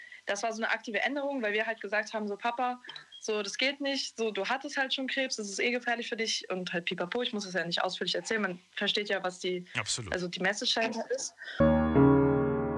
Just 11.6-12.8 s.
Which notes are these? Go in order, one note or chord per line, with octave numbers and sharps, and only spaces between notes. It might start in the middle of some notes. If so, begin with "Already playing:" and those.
Already playing: D#2 C#5
C#3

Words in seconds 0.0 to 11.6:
Das war so eine aktive Änderung, weil wir halt gesagt haben, so Papa, so das geht nicht, so du hattest halt schon Krebs, das ist eh gefährlich für dich und halt pipapo, ich muss das ja nicht ausführlich erzählen, man versteht ja, was die, Absolut. also die Message dahinter ist.